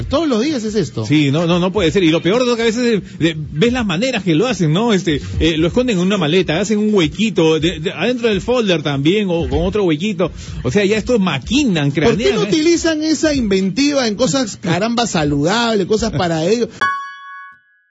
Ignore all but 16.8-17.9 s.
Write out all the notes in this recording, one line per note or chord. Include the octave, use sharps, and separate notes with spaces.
C#6 F#6 G#6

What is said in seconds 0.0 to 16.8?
Todos los días es esto. Sí, no, no, no puede ser. Y lo peor de todo que a veces eh, ves las maneras que lo hacen, ¿no? Este, eh, lo esconden en una maleta, hacen un huequito, de- de- adentro del folder también, o con otro huequito. O sea, ya esto maquinan, ¿Por cranean. qué no utilizan esa inventiva en cosas caramba saludables, cosas para ellos?